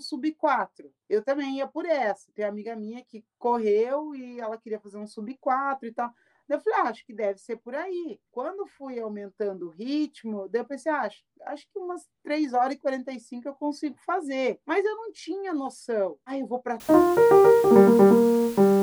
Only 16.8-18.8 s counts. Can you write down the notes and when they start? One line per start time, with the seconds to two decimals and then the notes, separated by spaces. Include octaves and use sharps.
16.89 D#4
16.94 F4
17.17 A#4
17.31 G4
17.44 A#4
17.64 G4
17.71 A#3
17.76 G3
17.87 A#3
17.99 G3
18.11 A#3
18.57 G3